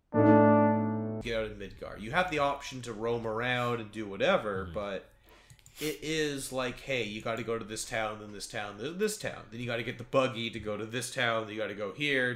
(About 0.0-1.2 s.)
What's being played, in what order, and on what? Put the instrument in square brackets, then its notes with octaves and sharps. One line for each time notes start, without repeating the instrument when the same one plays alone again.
[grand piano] A2 A3 D#4 [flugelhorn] D4